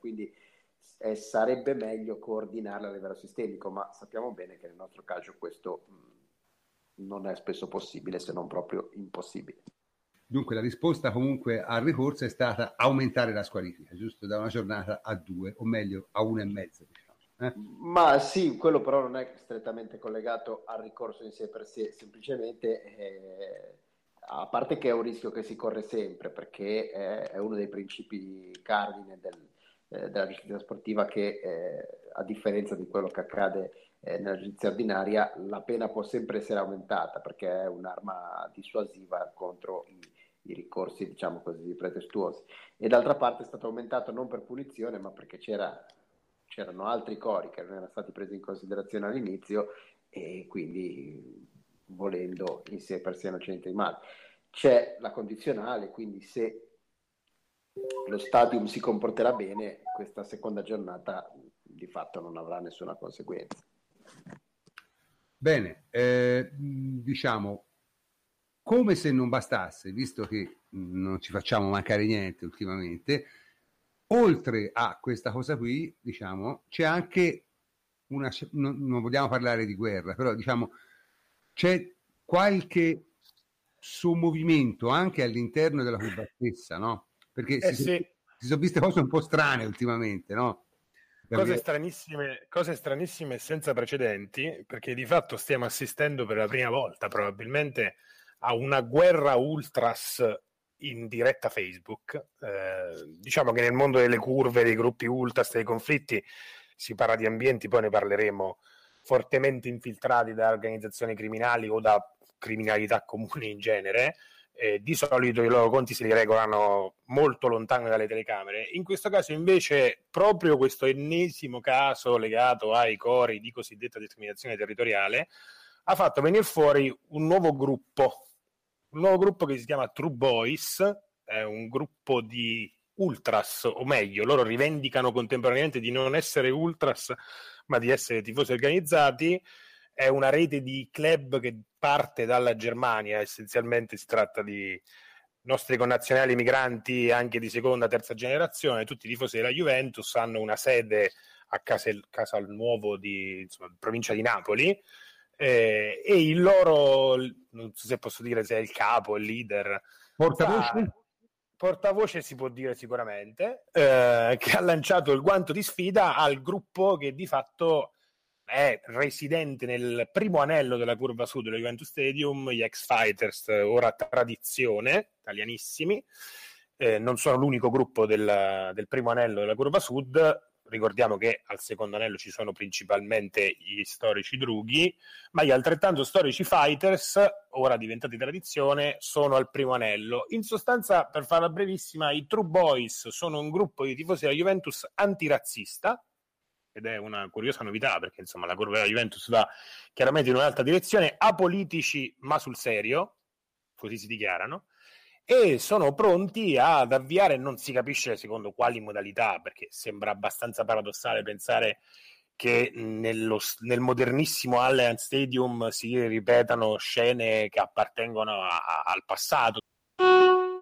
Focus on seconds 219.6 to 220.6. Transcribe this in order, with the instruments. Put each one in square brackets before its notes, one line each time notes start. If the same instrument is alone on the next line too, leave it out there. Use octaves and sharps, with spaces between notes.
[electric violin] F#4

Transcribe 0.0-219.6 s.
Quindi eh, sarebbe meglio coordinarla a livello sistemico, ma sappiamo bene che nel nostro caso questo mh, non è spesso possibile, se non proprio impossibile. Dunque la risposta comunque al ricorso è stata aumentare la squalifica, giusto da una giornata a due, o meglio a una e mezza. Diciamo. Ma sì, quello però non è strettamente collegato al ricorso in sé per sé, semplicemente eh, a parte che è un rischio che si corre sempre, perché eh, è uno dei principi cardine del, eh, della disciplina sportiva che eh, a differenza di quello che accade eh, nella giustizia ordinaria, la pena può sempre essere aumentata perché è un'arma dissuasiva contro i, i ricorsi, diciamo così, pretestuosi. E d'altra parte è stato aumentato non per punizione, ma perché c'era, c'erano altri cori che non erano stati presi in considerazione all'inizio e quindi volendo in sé per sé non c'è di male. C'è la condizionale, quindi se lo stadium si comporterà bene, questa seconda giornata di fatto non avrà nessuna conseguenza. Bene, eh, diciamo, come se non bastasse, visto che non ci facciamo mancare niente ultimamente, oltre a questa cosa qui, diciamo, c'è anche una, non, non vogliamo parlare di guerra, però diciamo, c'è qualche sommovimento anche all'interno della curva stessa, no? Perché eh si, sì. si sono viste cose un po' strane ultimamente, no? Cose stranissime, cose stranissime senza precedenti, perché di fatto stiamo assistendo per la prima volta probabilmente a una guerra ultras in diretta Facebook. Eh, diciamo che nel mondo delle curve, dei gruppi ultras, dei conflitti, si parla di ambienti, poi ne parleremo fortemente infiltrati da organizzazioni criminali o da criminalità comuni in genere. Eh, di solito i loro conti se li regolano molto lontano dalle telecamere. In questo caso, invece, proprio questo ennesimo caso legato ai cori di cosiddetta discriminazione territoriale ha fatto venire fuori un nuovo gruppo un nuovo gruppo che si chiama True Boys, è un gruppo di ultras, o meglio, loro rivendicano contemporaneamente di non essere ultras, ma di essere tifosi organizzati. È una rete di club che parte dalla Germania, essenzialmente si tratta di nostri connazionali migranti anche di seconda, terza generazione, tutti i tifosi della Juventus hanno una sede a Casal, Nuovo di insomma, provincia di Napoli eh, e il loro, non so se posso dire se è il capo, il leader, portavoce, portavoce si può dire sicuramente, eh, che ha lanciato il guanto di sfida al gruppo che di fatto è residente nel primo anello della curva sud dello Juventus Stadium, gli ex Fighters, ora tradizione, italianissimi. Eh, non sono l'unico gruppo del, del primo anello della curva sud, ricordiamo che al secondo anello ci sono principalmente gli storici drughi, ma gli altrettanto storici fighters, ora diventati tradizione, sono al primo anello. In sostanza, per farla brevissima, i True Boys sono un gruppo di tifosi della Juventus antirazzista, ed è una curiosa novità perché insomma la curva della Juventus va chiaramente in un'altra direzione, apolitici ma sul serio, così si dichiarano, e sono pronti ad avviare, non si capisce secondo quali modalità, perché sembra abbastanza paradossale pensare che nello, nel modernissimo Allianz Stadium si ripetano scene che appartengono a, a, al passato